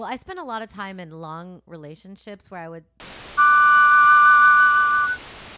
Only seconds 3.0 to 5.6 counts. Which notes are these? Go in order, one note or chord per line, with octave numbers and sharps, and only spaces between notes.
D6 F#6